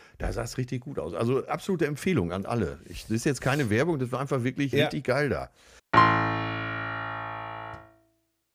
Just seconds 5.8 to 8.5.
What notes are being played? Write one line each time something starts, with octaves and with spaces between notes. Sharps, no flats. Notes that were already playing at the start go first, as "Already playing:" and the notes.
A1 C6